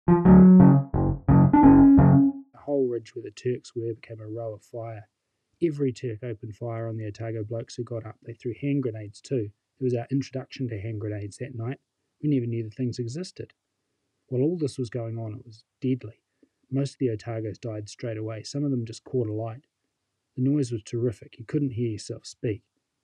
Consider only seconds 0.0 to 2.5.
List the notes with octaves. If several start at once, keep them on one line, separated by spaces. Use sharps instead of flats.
F3
D2 F#3
C#3
F#1
F#2 C#3
D4
F#1 C#4
F#2 C#3